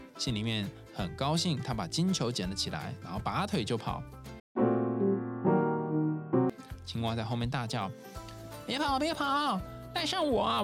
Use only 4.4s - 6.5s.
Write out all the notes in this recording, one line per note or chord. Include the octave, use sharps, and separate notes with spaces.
A#2 A3 A#3 C4 F#4
G3
D#3 F#3 G3 A#3 F#4 A#4
D#3
C3 F#3 C4 F#4